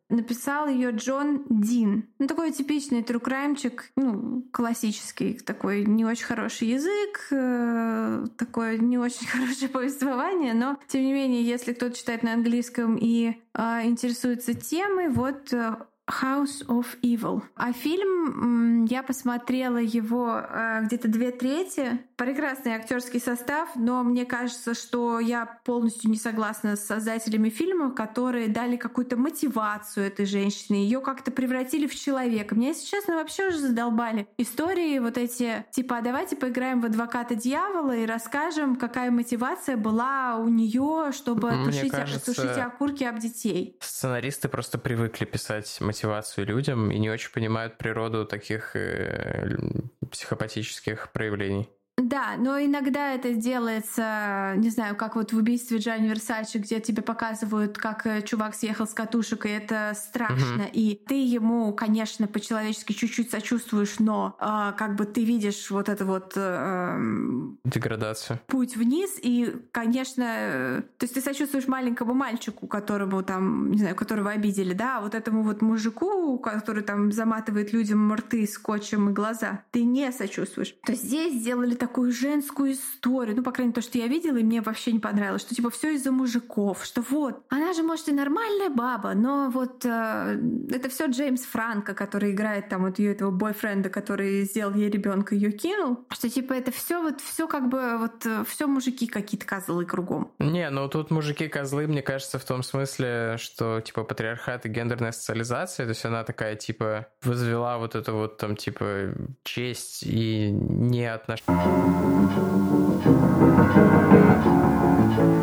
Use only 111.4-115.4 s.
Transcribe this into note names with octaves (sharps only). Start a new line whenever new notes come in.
F2
C#3 F#3
F2
C#3 F#3
G2
D3 F#3
G2
D3 F#3
F#1
E2 C3 D#3
F#1
E2 C3 D#3
G1
F#2 D#3 G#3
G1
F#2 D#3 G#3
D2
C#3 F3
D2
C#3 F3
A2
E3 A3 C#4